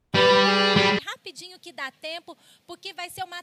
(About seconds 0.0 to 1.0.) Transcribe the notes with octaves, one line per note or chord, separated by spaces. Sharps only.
G3 B4
G#4
G3